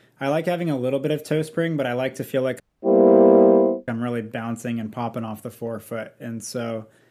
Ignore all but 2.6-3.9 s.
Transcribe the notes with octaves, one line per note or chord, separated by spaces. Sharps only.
G3 A#3 B3 E4 G4 C5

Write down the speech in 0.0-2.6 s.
I like having a little bit of toe spring, but I like to feel like